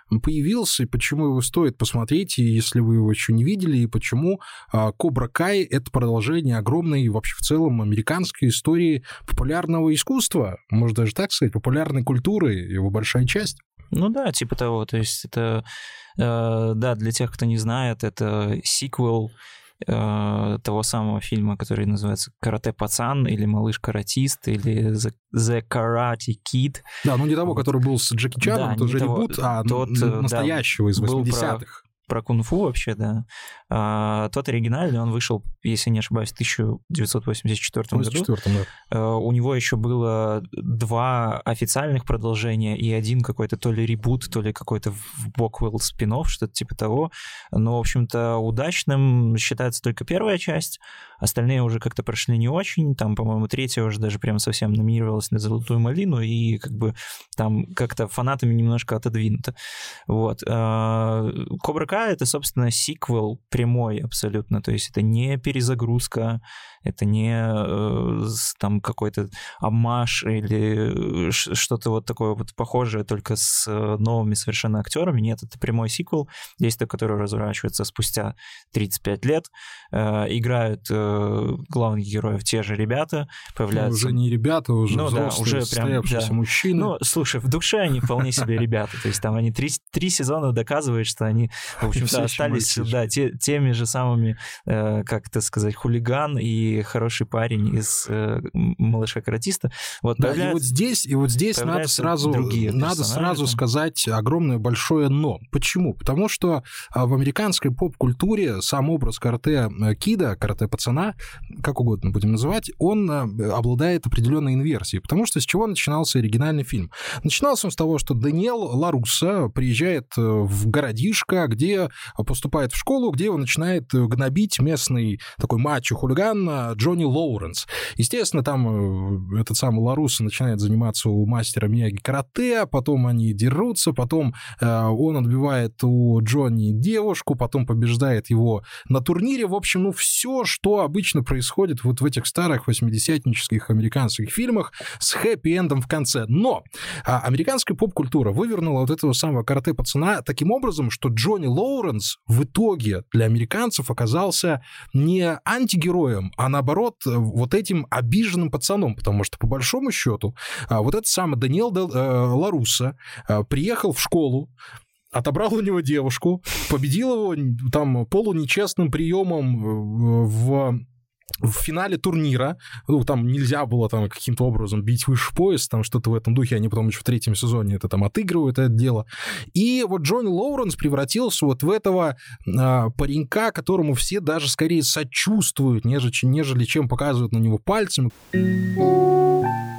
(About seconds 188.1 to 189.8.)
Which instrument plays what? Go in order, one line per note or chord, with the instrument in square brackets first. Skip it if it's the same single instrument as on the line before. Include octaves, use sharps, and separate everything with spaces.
[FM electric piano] A2 F#3 A#6
[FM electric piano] D3 C#4 F4 [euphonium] F#4
[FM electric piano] A#2 G5 A5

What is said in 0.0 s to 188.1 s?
появился, и почему его стоит посмотреть, и если вы его еще не видели, и почему а, «Кобра Кай»— это продолжение огромной, вообще в целом, американской истории популярного искусства, можно даже так сказать, популярной культуры, его большая часть. Ну да, типа того. То есть это, э, да, для тех, кто не знает, это сиквел э, того самого фильма, который называется «Карате пацан» или «Малыш-каратист» или «The, The Karate Kid». Да, ну не того, который был с Джеки Чаном, да, тот же того, ребут, а тот, настоящего да, из 80-х про кунг-фу вообще, да. А, тот оригинальный, он вышел, если не ошибаюсь, в 1984 году. Да. А, у него еще было два официальных продолжения и один какой-то то ли ребут, то ли какой-то боквелл спинов, что-то типа того. Но, в общем-то, удачным считается только первая часть, остальные уже как-то прошли не очень. Там, по-моему, третья уже даже прям совсем номинировалась на «Золотую малину», и как бы там как-то фанатами немножко отодвинуто. Вот. А, Кобра это, собственно, сиквел прямой абсолютно, то есть это не перезагрузка, это не э, там какой-то амаш или что-то вот такое вот похожее, только с э, новыми совершенно актерами. Нет, это прямой сиквел, действие которое разворачивается спустя 35 лет. Э, играют э, главных героев те же ребята, появляются... Ну, уже не ребята, уже ну, взрослые, да, уже прям, да. мужчины. Ну, слушай, в душе они вполне себе ребята, то есть там они три, три сезона доказывают, что они, общем-то, остались да, те, теми же самыми, э, как это сказать, хулиган и хороший парень из э, малыша-каратиста. Вот да, и вот здесь, и вот здесь надо сразу, надо сразу сказать огромное большое но. Почему? Потому что а, в американской поп-культуре сам образ карате-кида, карате-пацана, как угодно будем называть, он а, обладает определенной инверсией. Потому что с чего начинался оригинальный фильм? Начинался он с того, что Даниэл Ларусса приезжает э, в городишко, где поступает в школу, где его начинает гнобить местный такой мачо-хулиган а, Джонни Лоуренс. Естественно, там э, этот самый Ларус начинает заниматься у мастера Мияги карате, потом они дерутся, потом э, он отбивает у Джонни девушку, потом побеждает его на турнире. В общем, ну, все, что обычно происходит вот в этих старых 80-нических американских фильмах с хэппи-эндом в конце. Но а, американская поп-культура вывернула вот этого самого карате-пацана таким образом, что Джонни Лоуренс в итоге для американцев оказался не антигероем, а наоборот вот этим обиженным пацаном, потому что по большому счету а, вот этот самый Даниэл э, Ларуса э, приехал в школу, отобрал у него девушку, победил его там полунечестным приемом э, в в финале турнира, ну, там нельзя было там каким-то образом бить выше пояс, там что-то в этом духе, они потом еще в третьем сезоне это там отыгрывают, это дело. И вот Джонни Лоуренс превратился вот в этого а, паренька, которому все даже скорее сочувствуют, нежели, нежели чем показывают на него пальцем и